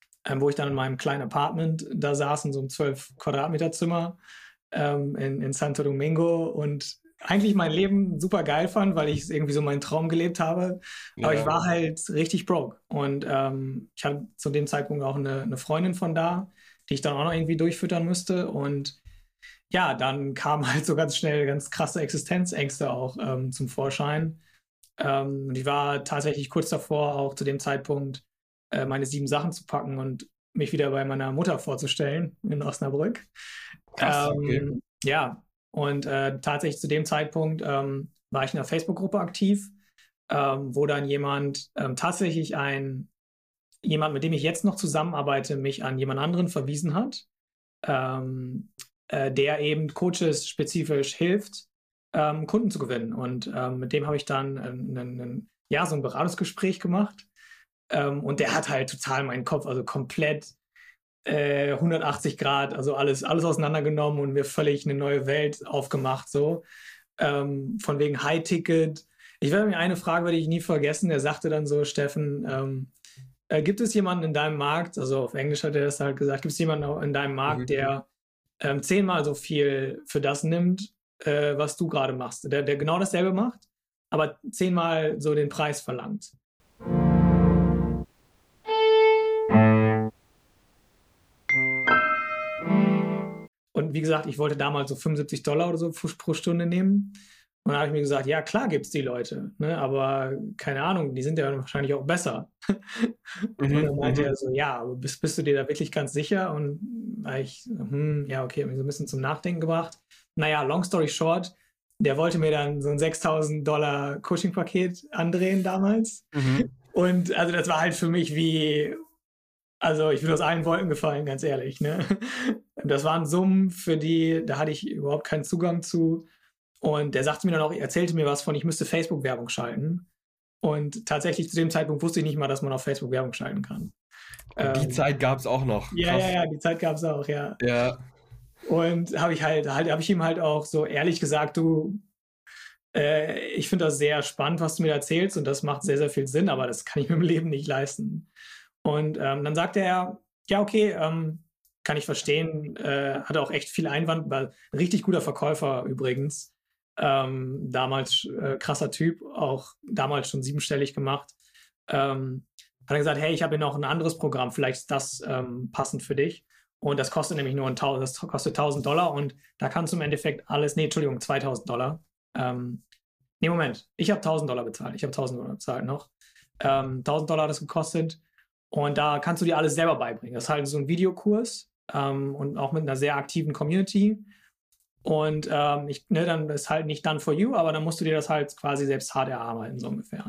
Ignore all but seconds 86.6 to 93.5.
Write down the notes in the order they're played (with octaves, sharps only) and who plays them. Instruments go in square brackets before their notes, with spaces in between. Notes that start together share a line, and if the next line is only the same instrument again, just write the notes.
[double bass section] C2 F#2 D3 D#3 F3 A#3
[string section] A4
A2
[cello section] C3 [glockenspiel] C7
[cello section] D#5 [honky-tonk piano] E6 G6
[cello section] E3 G3 A3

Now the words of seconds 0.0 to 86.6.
ähm, wo ich dann in meinem kleinen Apartment da saß, in so einem 12 Quadratmeter Zimmer ähm, in, in Santo Domingo und eigentlich mein Leben super geil fand, weil ich irgendwie so meinen Traum gelebt habe. Aber ja. ich war halt richtig broke. Und ähm, ich hatte zu dem Zeitpunkt auch eine, eine, Freundin von da, die ich dann auch noch irgendwie durchfüttern müsste. Und ja, dann kamen halt so ganz schnell ganz krasse Existenzängste auch ähm, zum Vorschein. Ähm, und ich war tatsächlich kurz davor, auch zu dem Zeitpunkt äh, meine sieben Sachen zu packen und mich wieder bei meiner Mutter vorzustellen in Osnabrück. Krass, okay. Ähm, ja, und äh, tatsächlich zu dem Zeitpunkt ähm, war ich in einer Facebook-Gruppe aktiv, ähm, wo dann jemand ähm, tatsächlich ein jemand, mit dem ich jetzt noch zusammenarbeite, mich an jemand anderen verwiesen hat, ähm, äh, der eben Coaches spezifisch hilft, ähm, Kunden zu gewinnen. Und ähm, mit dem habe ich dann ein, ein, ein, ja, so ein Beratungsgespräch gemacht. Ähm, und der hat halt total meinen Kopf, also komplett äh, 180 Grad, also alles, alles auseinandergenommen und mir völlig eine neue Welt aufgemacht, so. Ähm, von wegen High-Ticket. Ich werde mir eine Frage, werde ich nie vergessen. Der sagte dann so, Steffen, ähm, äh, gibt es jemanden in deinem Markt, also auf Englisch hat er das halt gesagt, gibt es jemanden in deinem Markt, mhm. der ähm, zehnmal so viel für das nimmt, äh, was du gerade machst, der, der genau dasselbe macht, aber zehnmal so den Preis verlangt.